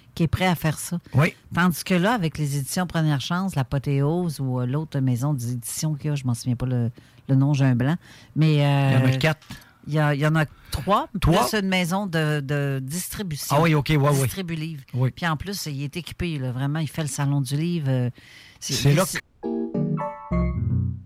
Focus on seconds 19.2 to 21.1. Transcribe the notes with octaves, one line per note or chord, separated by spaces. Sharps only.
A#3 E4 G4 A#4 G#5
D3 D#3 F#3 A#3 G#4 D5
D5 A5 B5 C#6 E6
C2 F3 D#5 C#6 C7
E2 G#2 B2
F#2 B2